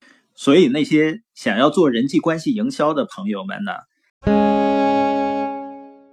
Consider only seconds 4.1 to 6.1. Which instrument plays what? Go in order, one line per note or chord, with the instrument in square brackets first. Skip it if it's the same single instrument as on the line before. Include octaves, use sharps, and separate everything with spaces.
[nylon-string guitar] G#3 [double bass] C#4